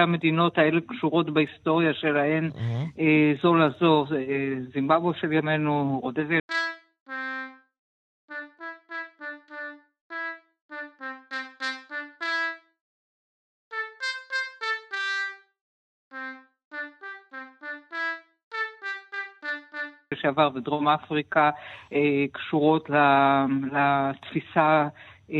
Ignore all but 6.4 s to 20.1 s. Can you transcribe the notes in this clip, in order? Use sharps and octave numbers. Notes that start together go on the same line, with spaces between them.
E4
C4
D4
E4
E4
D4
D4
E4
D4
C4
C4
C4
D4
E4
A4
C5
C5
A4
G4
C4
D4
G4
C4
D4
E4
A4
G4
G4
D4
D4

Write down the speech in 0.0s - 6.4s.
המדינות האלה קשורות בהיסטוריה שלהן mm-hmm. זו לזו. זימבבואה של ימינו, רודזיה